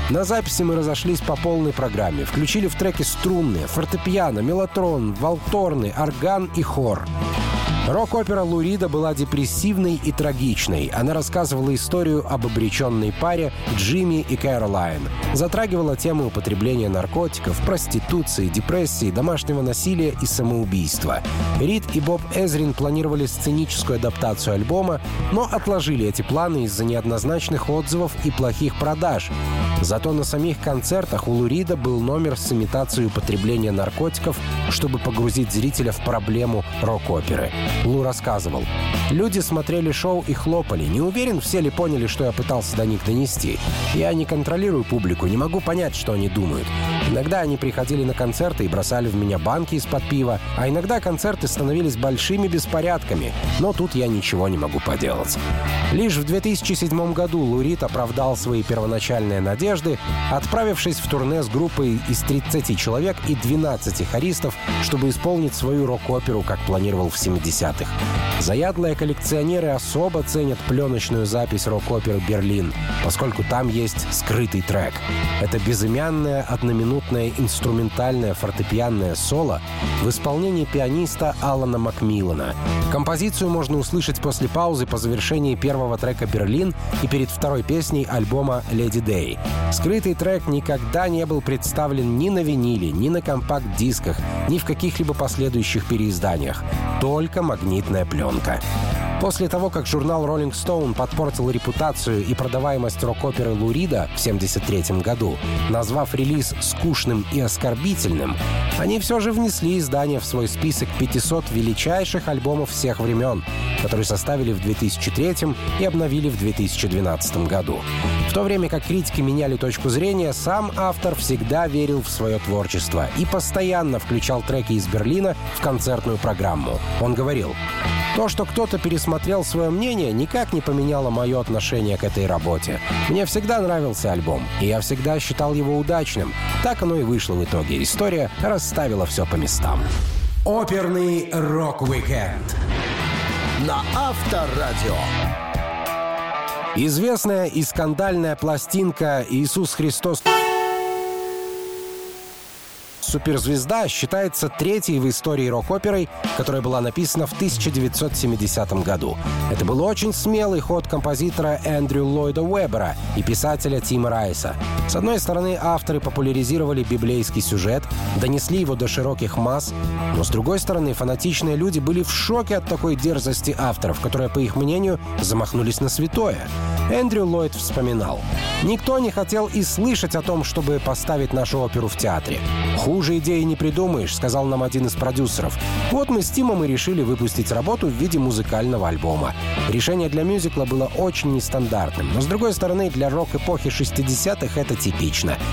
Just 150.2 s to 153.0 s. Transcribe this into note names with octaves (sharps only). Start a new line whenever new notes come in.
F#4 A4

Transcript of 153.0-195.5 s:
Суперзвезда» считается третьей в истории рок-оперой, которая была написана в 1970 году. Это был очень смелый ход композитора Эндрю Ллойда Уэббера и писателя Тима Райса. С одной стороны, авторы популяризировали библейский сюжет, донесли его до широких масс, но с другой стороны, фанатичные люди были в шоке от такой дерзости авторов, которые, по их мнению, замахнулись на святое. Эндрю Ллойд вспоминал. «Никто не хотел и слышать о том, чтобы поставить нашу оперу в театре. «Хуже идеи не придумаешь»,— сказал нам один из продюсеров. Вот мы с Тимом и решили выпустить работу в виде музыкального альбома. Решение для мюзикла было очень нестандартным, но, с другой стороны, для рок-эпохи 60-х это типично.